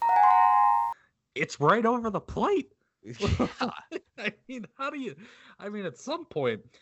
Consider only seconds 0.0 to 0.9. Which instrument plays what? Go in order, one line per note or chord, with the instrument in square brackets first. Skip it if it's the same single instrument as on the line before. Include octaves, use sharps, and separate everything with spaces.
[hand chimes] A#5
F#5
G#5
C6
A#5